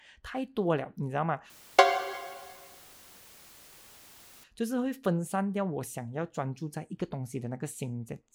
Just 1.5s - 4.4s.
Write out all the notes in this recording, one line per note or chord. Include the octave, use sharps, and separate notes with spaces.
G4 C#5 F5 F#5 C6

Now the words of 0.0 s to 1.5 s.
太多了，你知道吗？